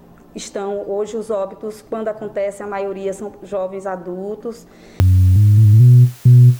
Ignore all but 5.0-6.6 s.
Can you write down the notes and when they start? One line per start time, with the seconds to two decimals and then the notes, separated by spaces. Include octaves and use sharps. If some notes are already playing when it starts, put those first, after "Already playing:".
Already playing: F#2
5.36 G#2
5.57 A2
5.65 G#2
5.73 A2
5.80 B2
6.25 B2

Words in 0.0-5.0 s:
estão. Hoje os óbitos, quando acontece, a maioria são jovens adultos.